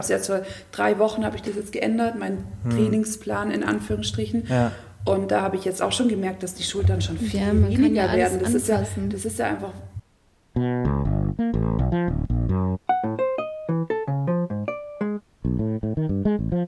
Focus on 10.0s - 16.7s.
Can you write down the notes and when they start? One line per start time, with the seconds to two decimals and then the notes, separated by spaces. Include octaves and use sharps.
10.56 B2
10.85 C#2
11.05 G1
11.39 A#3
11.54 A1
11.79 B1
11.92 F3
12.08 D1
12.30 A#1
12.49 F#2
12.89 F#5
13.04 A2
13.19 C5
13.38 D#5
13.69 E3
13.90 A4
14.08 C#3
14.27 F3
14.50 G#2
14.68 D5
15.01 G#3
15.45 B1
15.59 A2
15.83 A2
15.97 D#3
16.09 G2
16.25 G#3
16.39 A1
16.52 F3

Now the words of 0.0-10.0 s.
habe es jetzt vor drei Wochen habe ich das jetzt geändert, mein hm. Trainingsplan in Anführungsstrichen. Ja. Und da habe ich jetzt auch schon gemerkt, dass die Schultern schon viel ja, weniger werden. Das ist, ja, das ist ja einfach